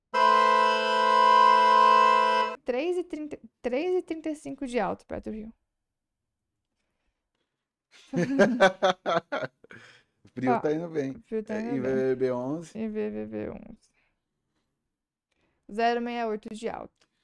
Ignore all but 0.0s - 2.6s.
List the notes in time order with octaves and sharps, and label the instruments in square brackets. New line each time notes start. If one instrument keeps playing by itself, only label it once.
[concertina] A3 B4 C5 B5 C6 E6